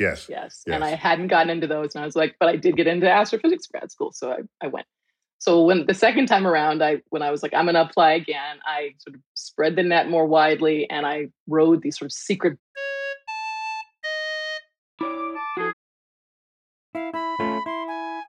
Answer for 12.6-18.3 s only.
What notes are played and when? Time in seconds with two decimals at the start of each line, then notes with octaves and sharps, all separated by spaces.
12.76 C#5
13.28 A5
14.04 D#5
15.01 E4 C#5 D5 D6
15.35 A5 D6
15.57 F3 E4 F#4 G#4 A4
16.95 E4 F5
17.14 E4 B5
17.40 A3 C#4 F4
17.66 E4 C6
17.88 G#5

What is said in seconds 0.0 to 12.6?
Yes. Yes. Yes. And I hadn't gotten into those. And I was like, but I did get into astrophysics grad school. So I, I went. So when the second time around, I when I was like, I'm gonna apply again, I sort of spread the net more widely and I rode these sort of secret